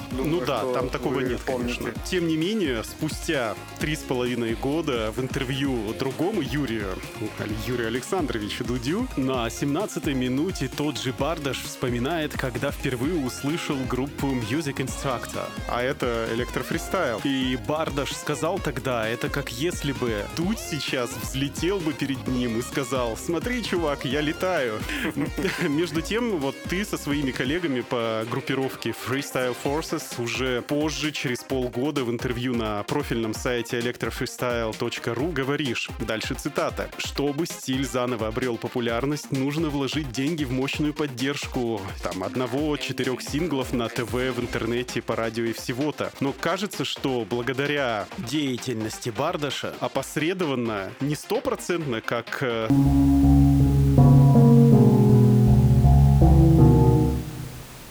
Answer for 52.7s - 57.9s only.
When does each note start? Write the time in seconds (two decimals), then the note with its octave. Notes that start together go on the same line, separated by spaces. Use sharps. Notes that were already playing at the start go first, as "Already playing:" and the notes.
Already playing: C#3 C#4
52.86 C#2
53.23 C#2
53.60 C#3
53.98 C#3 B3
54.34 C#3 A#3
54.72 B2 G#3
55.09 B2
55.47 C#2
55.84 C#2
56.21 C#2 E3
56.58 B2 D#3